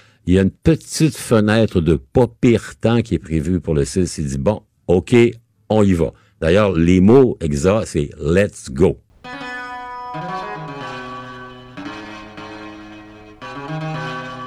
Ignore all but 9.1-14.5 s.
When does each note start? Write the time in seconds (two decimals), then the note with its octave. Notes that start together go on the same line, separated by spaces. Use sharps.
9.24 B3
9.33 C#4
9.41 B3
10.14 D#3
10.21 F3
10.28 F#3
10.42 G#3
10.55 D#3
10.68 C#3
10.81 B2
11.77 F#2
11.85 G#2
12.37 G#2
13.42 B2
13.55 C#3
13.68 D#3
13.81 D#3
13.94 B2